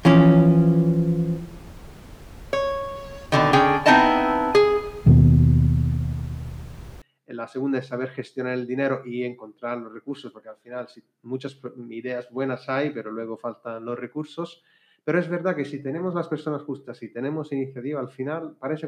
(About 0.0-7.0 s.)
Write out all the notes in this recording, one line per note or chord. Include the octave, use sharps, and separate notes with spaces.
E3 F3 C#4
C#5
B2 D3 D#3
D3 C#4 G#4 G5
B3 C4 D#4 E4 D#5 A5
G#4
D#2 B2